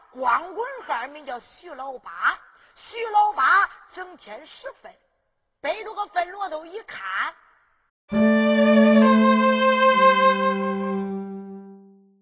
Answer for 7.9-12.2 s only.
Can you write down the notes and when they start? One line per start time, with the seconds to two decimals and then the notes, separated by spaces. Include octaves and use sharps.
8.12 A3 D5
9.02 C5
9.93 G3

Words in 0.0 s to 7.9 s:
光棍汉名叫徐老八。徐老八整天拾粪，背着个粪箩头一看，